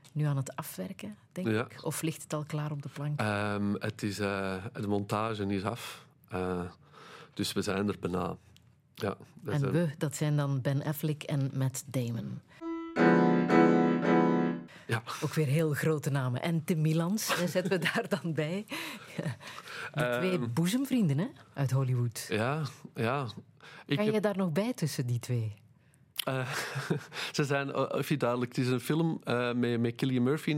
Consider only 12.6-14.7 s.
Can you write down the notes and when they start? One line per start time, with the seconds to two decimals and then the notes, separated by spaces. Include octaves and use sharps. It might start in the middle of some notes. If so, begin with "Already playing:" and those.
Already playing: E4
12.96 D3 F3 G#3 B3 E4
13.48 D3 F3 G#3 B3 E4
14.02 D3 F3 G#3 B3 E4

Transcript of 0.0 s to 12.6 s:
nu aan het afwerken, denk Ja. ik? Of ligt het al klaar op de plank? Ehm, het is, eh, de montage is af. Eh, dus we zijn er bijna. Ja, En zijn- we, dat zijn dan Ben Affleck en Matt Damon.